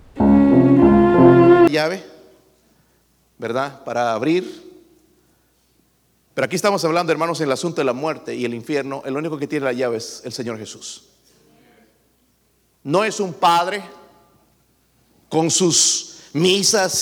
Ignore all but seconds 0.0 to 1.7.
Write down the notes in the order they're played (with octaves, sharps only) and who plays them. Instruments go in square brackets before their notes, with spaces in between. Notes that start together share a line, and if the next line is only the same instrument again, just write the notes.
[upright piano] C#2 [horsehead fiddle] C#4
[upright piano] C3 F3
[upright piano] C#2 [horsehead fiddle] F4
[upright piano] C3 F3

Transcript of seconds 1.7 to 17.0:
llave, ¿verdad? Para abrir. Pero aquí estamos hablando, hermanos, en el asunto de la muerte y el infierno. El único que tiene la llave es el Señor Jesús. No es un padre con sus misas